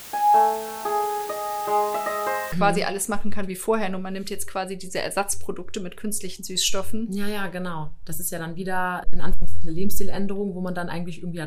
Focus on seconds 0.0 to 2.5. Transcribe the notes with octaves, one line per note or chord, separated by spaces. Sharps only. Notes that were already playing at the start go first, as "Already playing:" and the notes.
G#5
A3
G#4
D#5
G#3
E5
D#5
C5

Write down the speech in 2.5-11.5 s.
quasi alles machen kann wie vorher, nur man nimmt jetzt quasi diese Ersatzprodukte mit künstlichen Süßstoffen. Ja, ja, genau. Das ist ja dann wieder in Anführungszeichen eine Lebensstiländerung, wo man dann eigentlich irgendwie ja